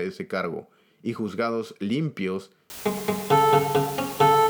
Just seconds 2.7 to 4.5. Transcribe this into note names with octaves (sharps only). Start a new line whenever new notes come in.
G#3
G#3
C#3 A4
C#3
C#3
C#4
C#3 A4